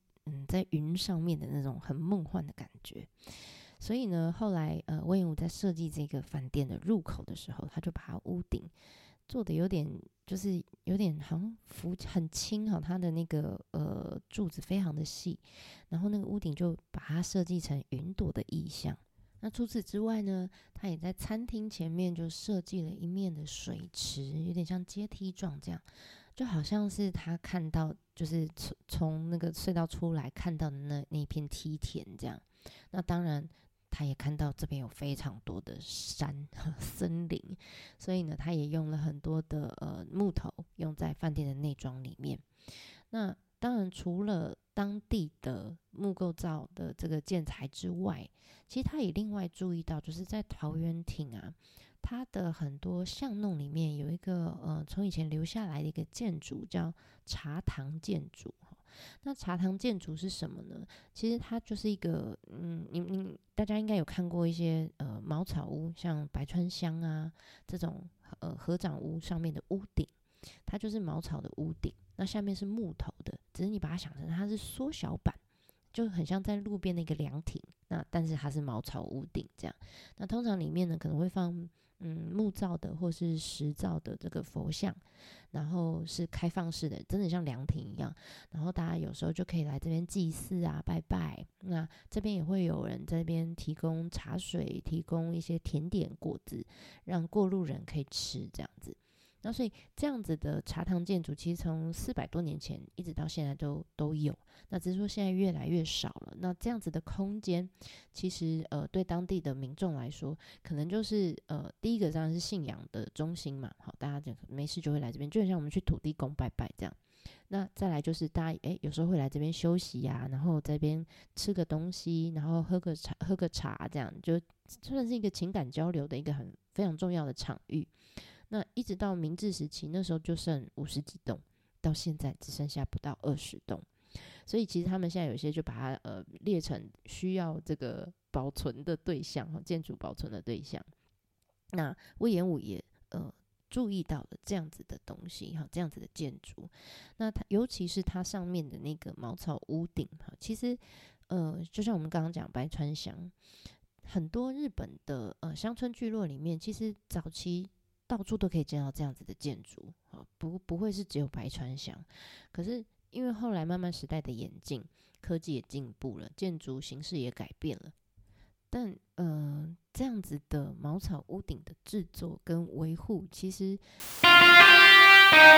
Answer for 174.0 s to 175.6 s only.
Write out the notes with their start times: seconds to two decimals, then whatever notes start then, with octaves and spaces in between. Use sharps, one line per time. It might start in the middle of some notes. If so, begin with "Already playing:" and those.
174.24 F4
174.42 F4
174.60 G4
175.33 D#4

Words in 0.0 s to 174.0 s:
嗯在云上面的那种很梦幻的感觉。所以呢，后来呃，隈研吾在设计这个饭店的入口的时候，他就把它屋顶做的有点，就是有点好像浮很轻哈，它的那个呃柱子非常的细，然后那个屋顶就把它设计成云朵的意象。那除此之外呢，他也在餐厅前面就设计了一面的水池，有点像阶梯状这样，就好像是他看到，就是从从那个隧道出来看到的那那片梯田这样。那当然，他也看到这边有非常多的山和 森林，所以呢，他也用了很多的呃木头用在饭店的内装里面。那当然，除了当地的木构造的这个建材之外，其实他也另外注意到，就是在桃园町啊，它的很多巷弄里面有一个呃，从以前留下来的一个建筑叫茶堂建筑。那茶堂建筑是什么呢？其实它就是一个嗯，你你大家应该有看过一些呃茅草屋，像白川乡啊这种呃合掌屋上面的屋顶，它就是茅草的屋顶。那下面是木头的，只是你把它想成它是缩小版，就很像在路边的一个凉亭。那但是它是茅草屋顶这样。那通常里面呢可能会放嗯木造的或是石造的这个佛像，然后是开放式的，真的像凉亭一样。然后大家有时候就可以来这边祭祀啊拜拜。那这边也会有人在这边提供茶水，提供一些甜点果子，让过路人可以吃这样子。那所以这样子的茶堂建筑，其实从四百多年前一直到现在都都有。那只是说现在越来越少了。那这样子的空间，其实呃对当地的民众来说，可能就是呃第一个当然是信仰的中心嘛。好，大家就没事就会来这边，就很像我们去土地公拜拜这样。那再来就是大家诶有时候会来这边休息呀、然后这边吃个东西，然后喝个茶喝个茶这样，就算是一个情感交流的一个很非常重要的场域。那一直到明治时期，那时候就剩五十几栋，到现在只剩下不到二十栋。所以其实他们现在有些就把它呃列成需要这个保存的对象哈，建筑保存的对象。那隈研吾也呃注意到了这样子的东西哈，这样子的建筑。那它尤其是它上面的那个茅草屋顶哈，其实呃就像我们刚刚讲白川乡，很多日本的呃乡村聚落里面，其实早期。到处都可以见到这样子的建筑，啊，不不会是只有白川乡。可是因为后来慢慢时代的演进，科技也进步了，建筑形式也改变了。但呃，这样子的茅草屋顶的制作跟维护，其实